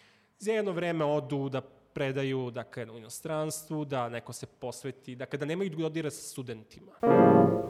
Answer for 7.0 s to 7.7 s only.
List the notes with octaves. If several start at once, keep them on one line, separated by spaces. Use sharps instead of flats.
A2 C#3 F3 G3 A#3